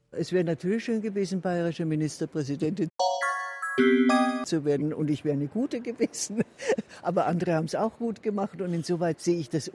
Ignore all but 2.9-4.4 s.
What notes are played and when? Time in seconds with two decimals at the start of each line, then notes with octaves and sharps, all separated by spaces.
2.99 C#5 F5 F#5 A#5
3.21 C#6 F6 G#6 A6 B6
3.62 E6 G#6
3.78 B3 C4 G4
4.09 D#5 G5 D6 D#6 G#6 D#7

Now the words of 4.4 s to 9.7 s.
zu werden und ich wäre eine gute gewesen. Aber andere haben es auch gut gemacht und insoweit sehe ich das